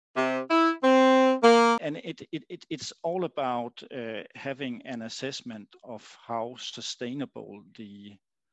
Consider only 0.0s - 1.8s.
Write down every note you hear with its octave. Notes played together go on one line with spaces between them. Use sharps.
C3
E4
C4
A#3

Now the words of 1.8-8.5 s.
and it, it, it, it's all about uh, having an assessment of how sustainable the